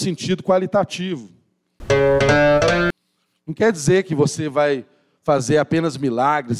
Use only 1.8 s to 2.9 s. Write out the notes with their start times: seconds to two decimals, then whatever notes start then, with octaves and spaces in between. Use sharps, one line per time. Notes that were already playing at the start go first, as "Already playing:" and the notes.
1.90 C#3
2.20 C#3
2.29 D3
2.62 E3
2.68 F3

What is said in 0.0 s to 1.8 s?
sentido qualitativo.